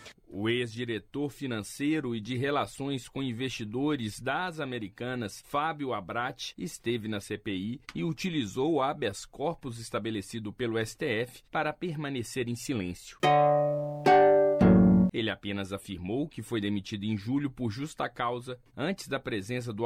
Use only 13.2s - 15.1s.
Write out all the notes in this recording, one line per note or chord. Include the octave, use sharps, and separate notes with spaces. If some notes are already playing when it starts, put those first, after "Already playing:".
D3 C#5 D#5
D4 G4 F#5
A1 F#2 A2 F#3 A#3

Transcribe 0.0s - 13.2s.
O ex-diretor financeiro e de relações com investidores das Americanas, Fábio Abrat, esteve na CPI e utilizou o habeas corpus estabelecido pelo STF para permanecer em silêncio.